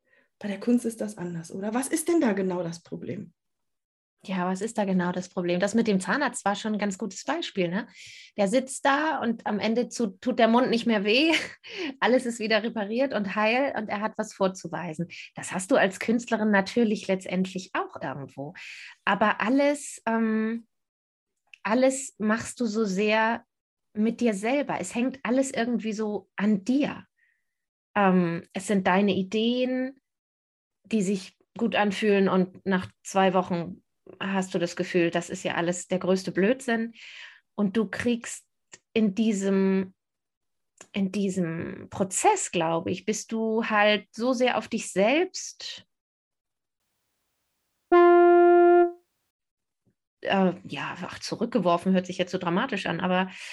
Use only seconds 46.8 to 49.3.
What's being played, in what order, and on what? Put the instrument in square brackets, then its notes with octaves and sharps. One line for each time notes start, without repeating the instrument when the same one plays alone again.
[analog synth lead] F4